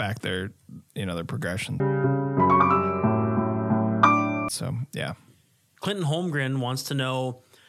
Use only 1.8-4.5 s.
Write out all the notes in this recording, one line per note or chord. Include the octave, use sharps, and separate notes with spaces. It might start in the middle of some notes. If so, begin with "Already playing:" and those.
Already playing: C#3 G3
C#3
F#2 B5
C#6
D6
G3 E6
A2
A2
A2
D4 D6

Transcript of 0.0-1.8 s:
back their, you know, their progression.